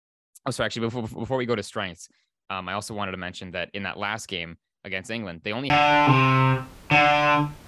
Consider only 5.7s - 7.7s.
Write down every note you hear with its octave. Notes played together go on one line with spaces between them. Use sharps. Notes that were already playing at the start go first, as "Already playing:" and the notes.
Already playing: D3
C3
D3